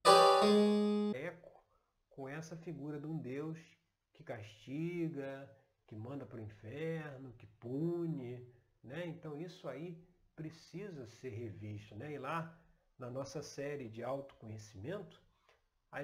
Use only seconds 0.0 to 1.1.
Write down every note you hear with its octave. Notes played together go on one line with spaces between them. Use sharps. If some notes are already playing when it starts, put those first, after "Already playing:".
C#4 G4 B4 D5 D#5
G#3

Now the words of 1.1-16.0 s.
eco com essa figura de um Deus que castiga, que manda para o inferno, que pune. Né? Então isso aí precisa ser revisto. Né? E lá na nossa série de autoconhecimento, a